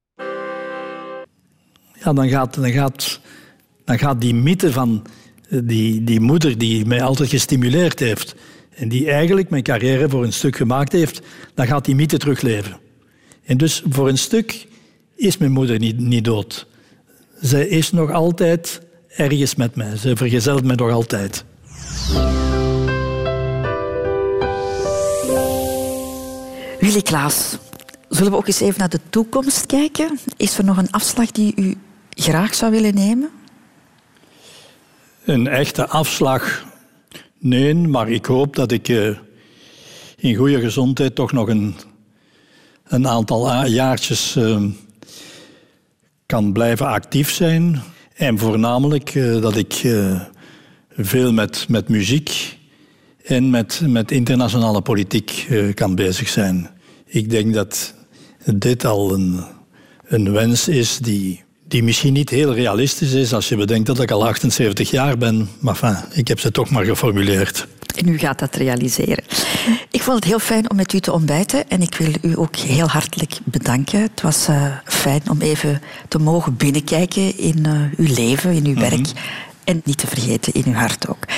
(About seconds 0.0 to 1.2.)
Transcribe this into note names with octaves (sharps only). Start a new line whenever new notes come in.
E3 G3 C4 G4 C5 D5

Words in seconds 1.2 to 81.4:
ja, dan, gaat, dan gaat dan gaat die mythe van eh, die, die moeder die mij altijd gestimuleerd heeft en die eigenlijk mijn carrière voor een stuk gemaakt heeft, dan gaat die mythe terugleven. En dus voor een stuk is mijn moeder niet, niet dood. Zij is nog altijd ergens met mij. Ze vergezelt mij nog altijd. Willy Klaas, zullen we ook eens even naar de toekomst kijken? Is er nog een afslag die u graag zou willen nemen? Een echte afslag? Nee, maar ik hoop dat ik uh, in goede gezondheid toch nog een, een aantal jaartjes uh, kan blijven actief zijn. En voornamelijk uh, dat ik veel met, met muziek en met, met internationale politiek kan bezig zijn. Ik denk dat dit al een, een wens is die die misschien niet heel realistisch is als je bedenkt dat ik al 78 jaar ben. Maar enfin, ik heb ze toch maar geformuleerd. En u gaat dat realiseren. Ik vond het heel fijn om met u te ontbijten en ik wil u ook heel hartelijk bedanken. Het was uh, fijn om even te mogen binnenkijken in uh, uw leven, in uw werk. Mm -hmm. En niet te vergeten in uw hart ook.